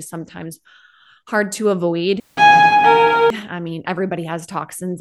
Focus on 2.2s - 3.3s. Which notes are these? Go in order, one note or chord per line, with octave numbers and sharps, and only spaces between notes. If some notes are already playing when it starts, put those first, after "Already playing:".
G#5
A#4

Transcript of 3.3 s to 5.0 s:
I mean, everybody has toxins.